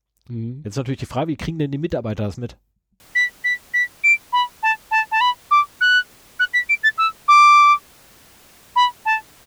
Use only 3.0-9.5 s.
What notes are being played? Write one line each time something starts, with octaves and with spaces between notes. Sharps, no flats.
B6
B6
B6
D7
B5
A5
A5
A5
B5
D6
F#6
F#6
B6
D7
A6
E6
D6
B5
A5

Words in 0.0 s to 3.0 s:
Jetzt ist natürlich die Frage, wie kriegen denn die Mitarbeiter das mit?